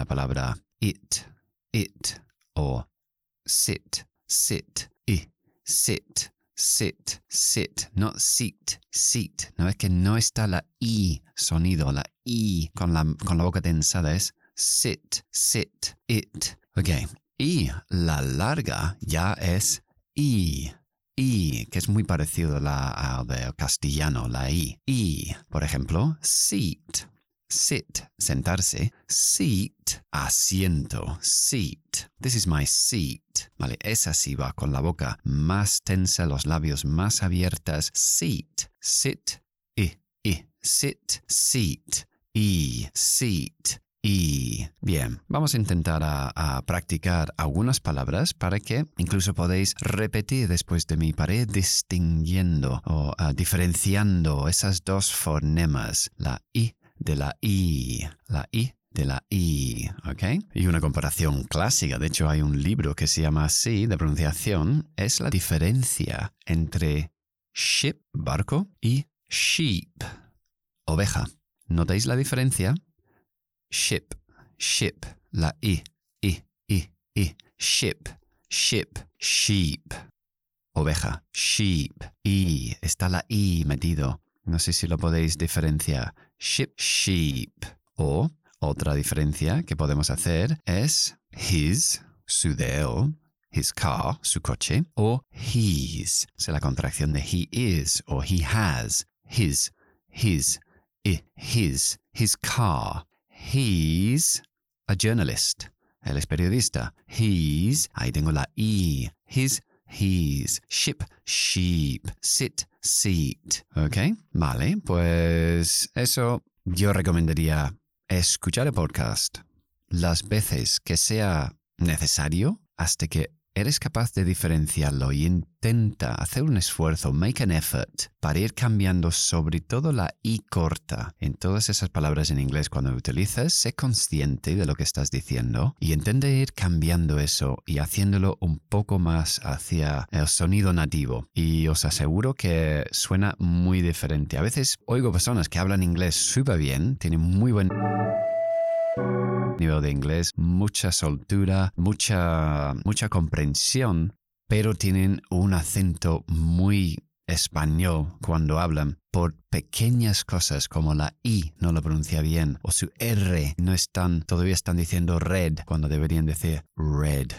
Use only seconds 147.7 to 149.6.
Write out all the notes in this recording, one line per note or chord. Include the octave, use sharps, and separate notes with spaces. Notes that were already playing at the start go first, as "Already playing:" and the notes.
Already playing: A2 G3 D4 A4
F#5
E5
B2 G3 C#4 F#4 B4